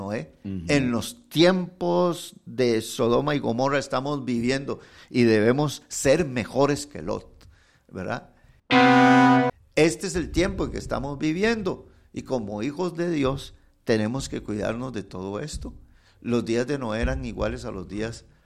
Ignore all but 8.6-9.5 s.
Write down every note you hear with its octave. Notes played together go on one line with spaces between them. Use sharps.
C3 B3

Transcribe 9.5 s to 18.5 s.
Este es el tiempo en que estamos viviendo y como hijos de Dios tenemos que cuidarnos de todo esto. Los días de Noé eran iguales a los días